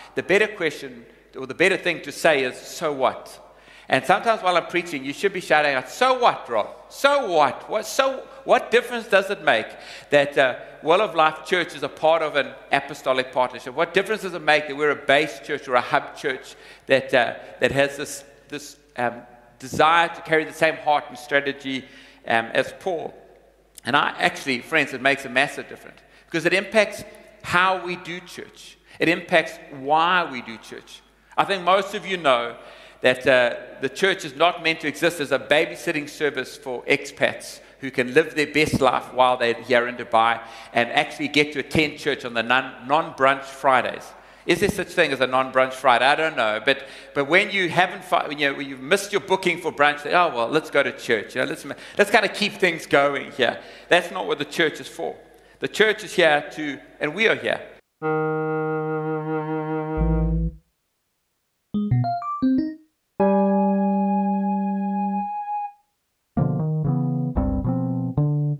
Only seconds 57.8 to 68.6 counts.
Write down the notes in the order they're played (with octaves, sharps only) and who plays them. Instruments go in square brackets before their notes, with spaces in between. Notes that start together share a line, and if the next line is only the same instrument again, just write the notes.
[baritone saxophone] D#3
[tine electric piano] A1 E3
[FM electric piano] G#3
B2
F5
D6
C4
D#4
[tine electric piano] G3 [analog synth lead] G#5
[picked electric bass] B2 D3 F3 A#3
D#3
C#3 E3 B3
G1 C#2 G2 C4
B2 F3 C4
D3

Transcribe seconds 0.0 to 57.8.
The better question, or the better thing to say is, So what? And sometimes while I'm preaching, you should be shouting out, So what, Rob? So what? what so what difference does it make that uh, Well of Life Church is a part of an apostolic partnership? What difference does it make that we're a base church or a hub church that, uh, that has this, this um, desire to carry the same heart and strategy um, as Paul? And I actually, friends, it makes a massive difference because it impacts how we do church, it impacts why we do church. I think most of you know that uh, the church is not meant to exist as a babysitting service for expats who can live their best life while they're here in Dubai and actually get to attend church on the non brunch Fridays. Is there such thing as a non-brunch Friday? I don't know, but but when you haven't, when, you, when you've missed your booking for brunch, they, oh well, let's go to church. You know, let's let's kind of keep things going here. That's not what the church is for. The church is here to, and we are here.